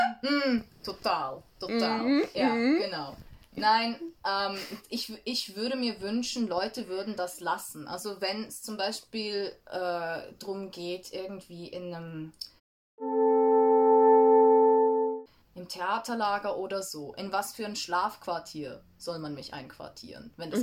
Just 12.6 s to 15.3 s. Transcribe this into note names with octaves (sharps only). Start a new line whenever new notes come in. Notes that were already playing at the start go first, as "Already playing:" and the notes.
C4 A4